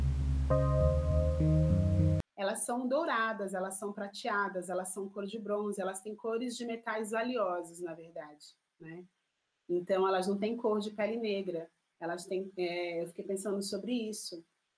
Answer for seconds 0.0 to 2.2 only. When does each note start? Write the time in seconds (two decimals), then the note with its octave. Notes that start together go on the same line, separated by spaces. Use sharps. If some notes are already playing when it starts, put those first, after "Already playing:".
Already playing: C#2 C3
0.21 C#2
0.50 C#3 C5 D#5
0.81 D#2
1.10 D#2
1.40 D#3
1.70 F#2
1.99 D#3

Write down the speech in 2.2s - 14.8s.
elas são douradas, elas são prateadas, elas são cor de bronze, elas têm cores de metais valiosos, na verdade, né? Então elas não têm cor de pele negra, elas têm. É, eu fiquei pensando sobre isso,